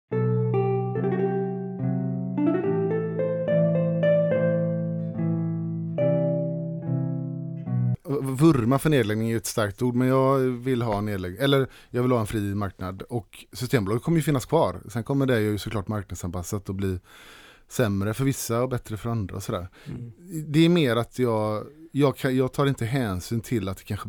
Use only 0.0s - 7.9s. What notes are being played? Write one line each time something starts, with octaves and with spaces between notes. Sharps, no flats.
B2 F#3 A4
G4
C3 F#3 A4
G4
F#4
G4
C3 F#3
D4
E4
F#4
A2 E3 G4
A4
C5
A2 E3 D5
C5
D5
A2 E3 C5
A2 E3
C3 E3 D5
C3 E3
B2 F#3